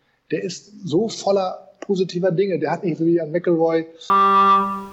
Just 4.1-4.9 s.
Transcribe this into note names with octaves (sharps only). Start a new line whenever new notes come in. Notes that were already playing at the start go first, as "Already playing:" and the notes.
Already playing: G3